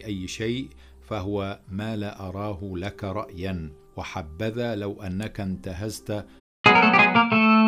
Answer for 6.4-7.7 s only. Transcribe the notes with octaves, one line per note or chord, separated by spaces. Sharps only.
F#3 G#3 B3 G#4
A#4
A3 A4
G4
G#3 G#4
A#3 A#4
A3 A4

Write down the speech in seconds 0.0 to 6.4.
أي شيء فهو ما لا أراه لك رايا. وحبذا لو أنك انتهزت